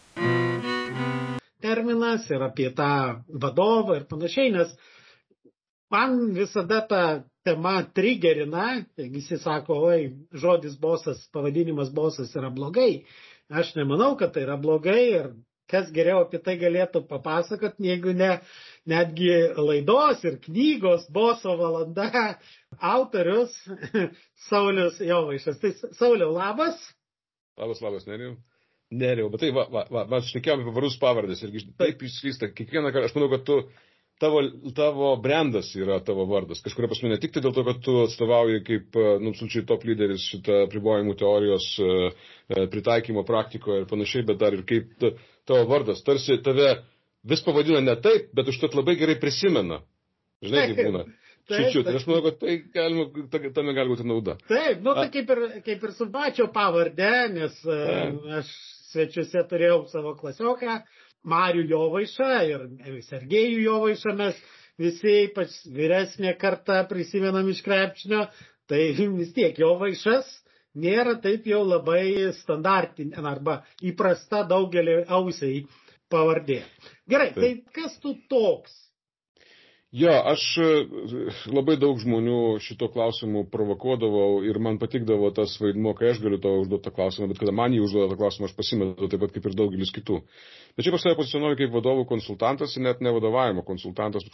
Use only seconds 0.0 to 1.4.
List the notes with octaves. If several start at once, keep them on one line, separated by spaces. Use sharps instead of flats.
B2 F3
B3 F#4
C3 B3